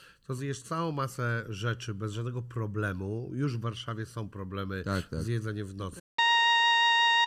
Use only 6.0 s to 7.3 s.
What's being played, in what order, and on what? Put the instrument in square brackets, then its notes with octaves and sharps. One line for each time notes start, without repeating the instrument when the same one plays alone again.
[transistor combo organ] A#5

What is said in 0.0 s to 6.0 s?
to zjesz całą masę rzeczy bez żadnego problemu. Już w Warszawie są problemy Tak, tak. z jedzeniem w nocy.